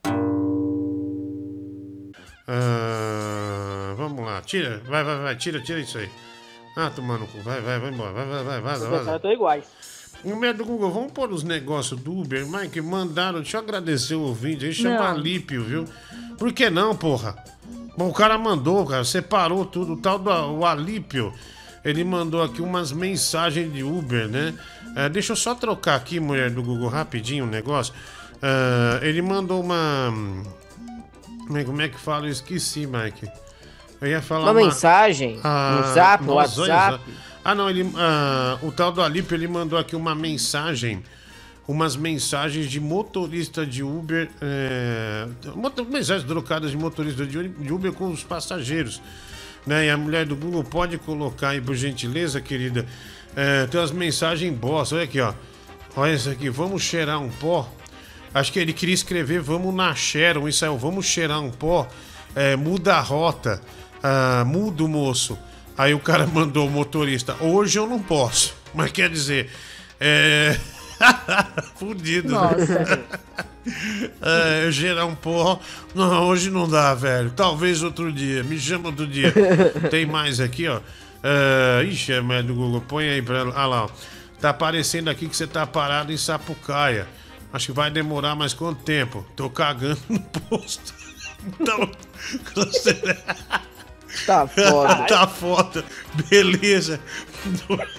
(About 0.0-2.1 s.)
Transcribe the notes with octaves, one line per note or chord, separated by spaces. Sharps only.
G2 A#2